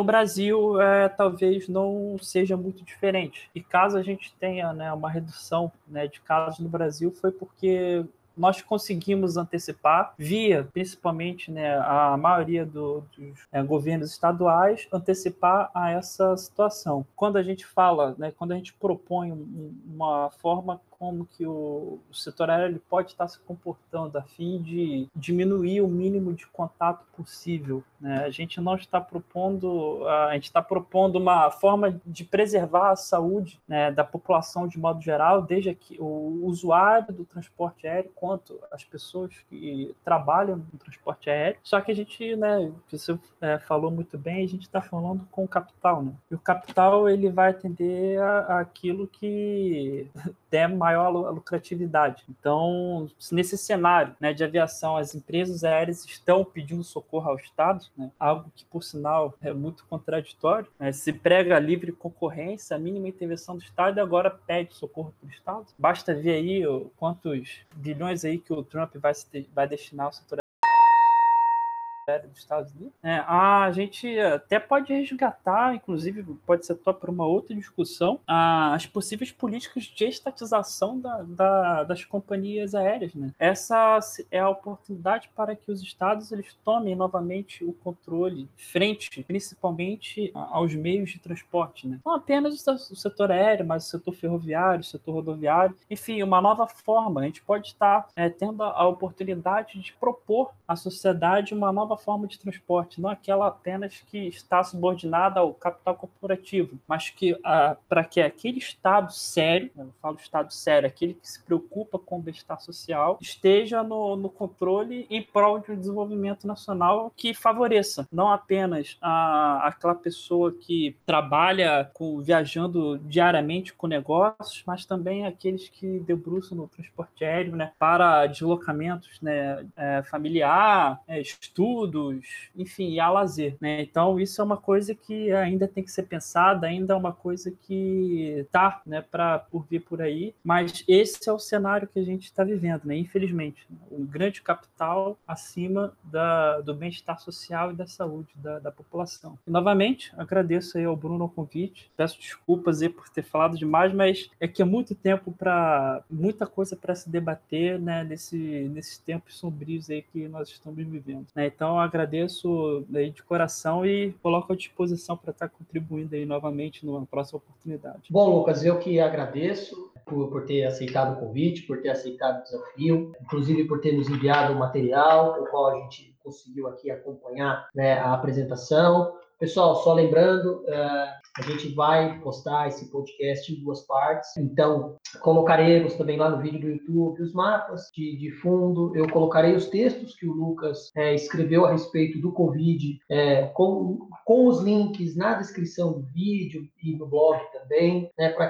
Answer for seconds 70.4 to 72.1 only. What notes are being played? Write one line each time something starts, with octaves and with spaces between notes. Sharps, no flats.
A#5 A#6